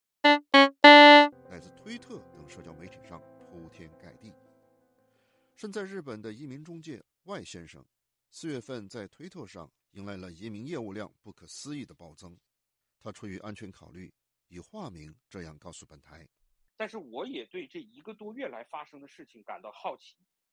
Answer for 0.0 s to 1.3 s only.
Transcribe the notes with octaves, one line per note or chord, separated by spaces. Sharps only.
D4
C#4
D4